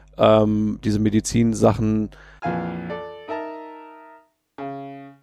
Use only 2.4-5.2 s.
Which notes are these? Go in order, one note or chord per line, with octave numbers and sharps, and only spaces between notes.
A#1 F2 E3 F5 G#5 F6
A4 D5
D#4 A#4 E5 A5 A#5
C#3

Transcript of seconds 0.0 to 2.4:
ähm, diese Medizinsachen,